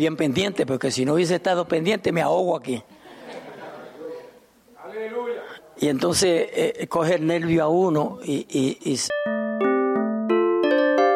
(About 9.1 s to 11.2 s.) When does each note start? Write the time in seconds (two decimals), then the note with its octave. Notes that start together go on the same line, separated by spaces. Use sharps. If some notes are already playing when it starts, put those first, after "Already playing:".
Already playing: D5
9.26 A3
9.61 C4 G4
9.96 A3
10.29 F4 A4
10.63 D4 D5
10.71 C5
10.78 D5
10.98 G4 F5